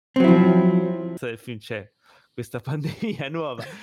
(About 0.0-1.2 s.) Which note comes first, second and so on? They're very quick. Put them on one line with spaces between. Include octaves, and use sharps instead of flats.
C4 F#3 E4 F3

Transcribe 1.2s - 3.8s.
del film c'è questa pandemia nuova.